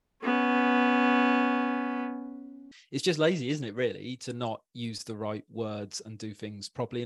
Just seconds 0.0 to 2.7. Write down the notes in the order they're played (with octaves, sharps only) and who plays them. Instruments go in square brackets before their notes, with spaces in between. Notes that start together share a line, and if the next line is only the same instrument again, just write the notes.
[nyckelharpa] B3 C#4